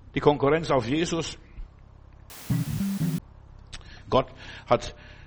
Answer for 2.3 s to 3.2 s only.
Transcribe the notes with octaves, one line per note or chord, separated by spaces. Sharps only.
B2 D#3 F3 C#4
D1 A1 D2
G3
D#3 F3 F#3 C4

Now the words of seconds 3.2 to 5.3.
Gott hat